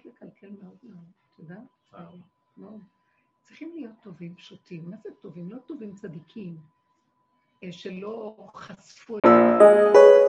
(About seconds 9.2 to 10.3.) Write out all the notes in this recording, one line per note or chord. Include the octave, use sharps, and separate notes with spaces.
A#1 F3 E6
G#3 D#5 G#5
G#4 B4 C#5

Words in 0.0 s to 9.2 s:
לקלקל מאוד מאוד, את יודעת? מאוד. צריכים להיות טובים, פשוטים. מה זה טובים? לא טובים צדיקים, אה, שלא חשפו